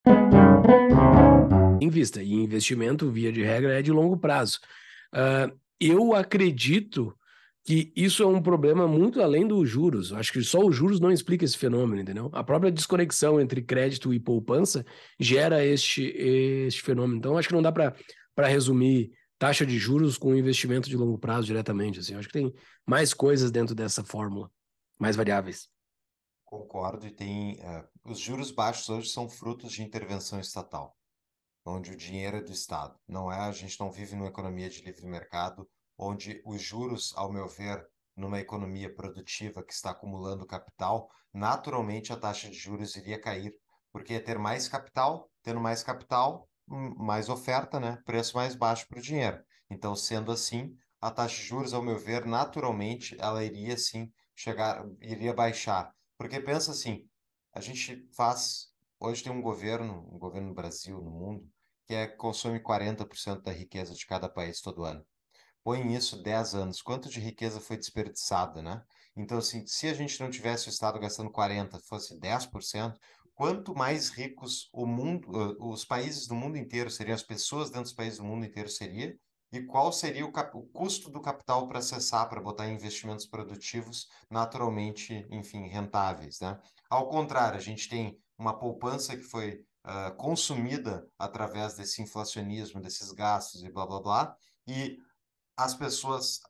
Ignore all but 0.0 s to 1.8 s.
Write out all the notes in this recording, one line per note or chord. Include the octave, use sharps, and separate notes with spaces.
G#3 B3
B1 F#2 C#3 G3
A3 B3
D#1 C#2 C3
D2 G#2 B2 C#4
F#2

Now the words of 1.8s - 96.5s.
invista. E investimento, via de regra, é de longo prazo. Ah, eu acredito que isso é um problema muito além dos juros. Acho que só os juros não explica esse fenômeno, entendeu? A própria desconexão entre crédito e poupança gera este, este fenômeno. Então, acho que não dá para resumir taxa de juros com investimento de longo prazo diretamente. Assim. Acho que tem mais coisas dentro dessa fórmula, mais variáveis. Concordo, e tem. eh, os juros baixos hoje são frutos de intervenção estatal, onde o dinheiro é do Estado. Não é, a gente não vive numa economia de livre mercado, onde os juros, ao meu ver, numa economia produtiva que está acumulando capital, naturalmente a taxa de juros iria cair, porque ia ter mais capital, tendo mais capital, hum, mais oferta, né? Preço mais baixo para o dinheiro. Então, sendo assim, a taxa de juros, ao meu ver, naturalmente, ela iria sim chegar, iria baixar. Porque pensa assim, a gente faz, hoje tem um governo, um governo no Brasil, no mundo, que é, consome 40% da riqueza de cada país todo ano. Põe isso 10 anos, quanto de riqueza foi desperdiçada, né? Então, assim, se a gente não tivesse o Estado gastando 40, fosse 10%, quanto mais ricos o mundo, eh, os países do mundo inteiro seriam, as pessoas dentro dos países do mundo inteiro seria, e qual seria o, o custo do capital para acessar, para botar em investimentos produtivos naturalmente, enfim, rentáveis, né? Ao contrário, a gente tem uma poupança que foi ah, consumida através desse inflacionismo, desses gastos e blá blá blá, e as pessoas,